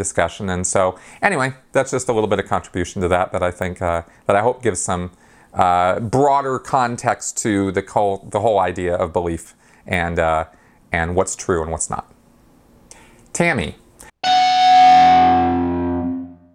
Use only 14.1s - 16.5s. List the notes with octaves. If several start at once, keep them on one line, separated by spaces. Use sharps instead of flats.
F2 F#5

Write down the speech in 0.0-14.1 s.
discussion. And so, anyway, that's just a little bit of contribution to that that I think uh, that I hope gives some uh, broader context to the whole the whole idea of belief and uh, and what's true and what's not. Tammy.